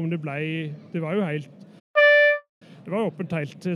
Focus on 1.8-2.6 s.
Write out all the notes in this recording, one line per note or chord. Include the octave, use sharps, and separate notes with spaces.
D5